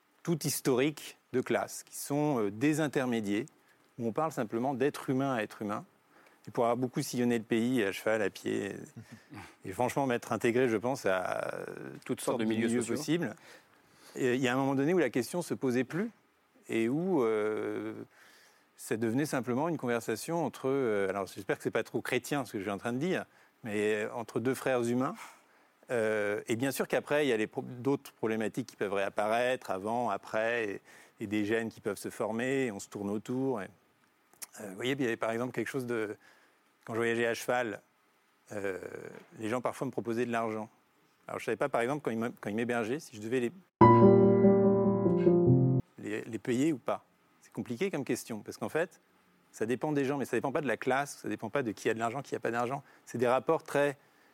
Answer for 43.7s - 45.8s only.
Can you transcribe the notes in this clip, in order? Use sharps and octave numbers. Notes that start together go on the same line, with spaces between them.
A#2 B5
G3
G3
G3
G3
G3
F3
F3
C3